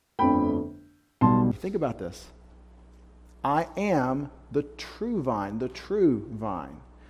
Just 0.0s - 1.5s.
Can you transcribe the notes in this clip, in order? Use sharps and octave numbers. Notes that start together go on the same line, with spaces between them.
G1 F2 D3 A3 G5 B5
B1 B2 G3 A5 C6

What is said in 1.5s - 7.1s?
Think about this. I am the true vine, the true vine.